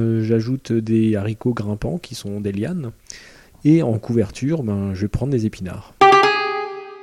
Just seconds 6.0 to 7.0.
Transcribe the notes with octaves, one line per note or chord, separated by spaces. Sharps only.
G4
G4
G#4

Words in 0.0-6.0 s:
J'ajoute des haricots grimpants qui sont des lianes. Et en couverture, ben, je vais prendre des épinards.